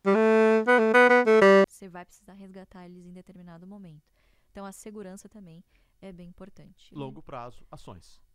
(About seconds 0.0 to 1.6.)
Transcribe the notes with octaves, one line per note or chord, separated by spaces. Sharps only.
G3
A3
B3
A3
B3
B3
A3
G3